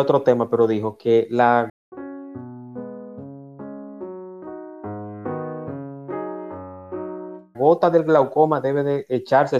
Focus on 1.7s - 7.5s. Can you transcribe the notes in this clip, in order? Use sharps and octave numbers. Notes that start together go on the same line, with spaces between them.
F#4
C#4
B2
G#3 B3
C#3
G#3 C#4
F#3
D#4 F#4
G#2
D#3 B3 D#4 F#4
C#3
F#3 D#4 G#4
F#2
F#3 D#4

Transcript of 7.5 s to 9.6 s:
gota del glaucoma debe de echarse